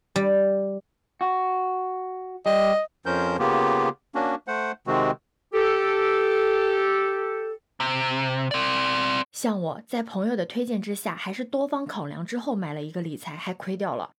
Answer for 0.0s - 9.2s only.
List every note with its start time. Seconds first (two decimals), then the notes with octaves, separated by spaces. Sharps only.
0.16 G3
1.21 F#4
2.46 G3 D#5
3.06 F2 F3 C#4 A#4 C5 G6
3.39 C#3 A#3 B3 F4 G4
4.15 A#3 C#4 D4 F#4
4.48 A3 C5 F#5
4.87 C3 D#3 G#3 C4 F#4
5.53 G4 A4
7.80 C3
8.51 C4 D5